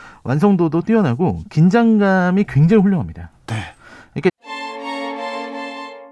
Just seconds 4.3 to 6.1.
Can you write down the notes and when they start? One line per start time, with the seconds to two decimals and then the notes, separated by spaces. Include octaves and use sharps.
4.46 A#3 C#4 A4 A5 C6
4.83 A#5 C#6
5.19 A5 C6
5.55 A5 C6